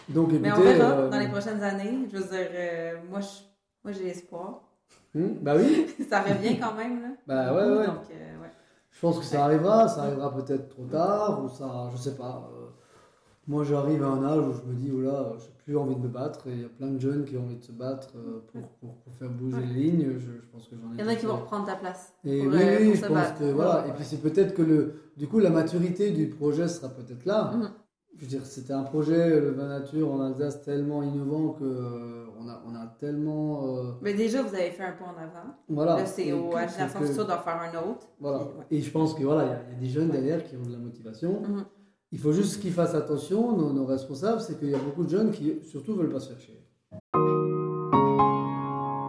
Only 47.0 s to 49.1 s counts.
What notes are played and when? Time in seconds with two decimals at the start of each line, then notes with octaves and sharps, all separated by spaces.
47.14 D#3 F#3 A#3 C6 D#6
47.93 C#3 G#3 A#5 C#6
48.19 G#5 C6